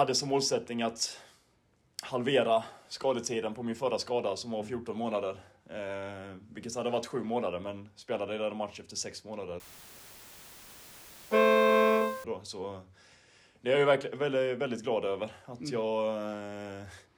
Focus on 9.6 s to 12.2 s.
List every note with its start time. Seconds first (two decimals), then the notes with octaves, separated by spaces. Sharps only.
11.33 A3 C5